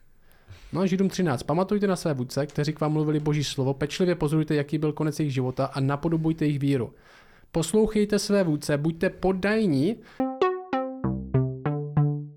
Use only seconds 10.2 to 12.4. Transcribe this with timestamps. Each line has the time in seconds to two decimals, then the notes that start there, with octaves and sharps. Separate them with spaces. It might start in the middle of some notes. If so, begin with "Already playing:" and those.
Already playing: C4
10.42 F#4
10.73 C4
11.04 C2
11.34 C3
11.66 D3
11.97 D3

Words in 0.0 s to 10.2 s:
No Židům 13. Pamatujte na své vůdce, kteří k vám mluvili boží slovo, pečlivě pozorujte, jaký byl konec jejich života a napodobujte jejich víru. Poslouchejte své vůdce, buďte poddajní.